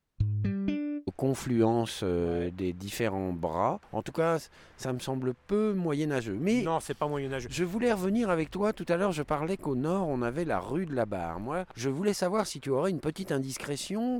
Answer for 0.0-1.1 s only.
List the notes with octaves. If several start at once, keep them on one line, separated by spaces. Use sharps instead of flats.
G#2
G3
D4